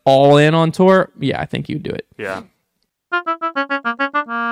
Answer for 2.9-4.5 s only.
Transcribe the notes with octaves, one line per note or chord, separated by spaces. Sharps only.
F4
E4
E4
C#4
C#4
A#3
C#4
D4
A#3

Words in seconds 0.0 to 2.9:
all in on tour. Yeah, I think you'd do it. Yeah.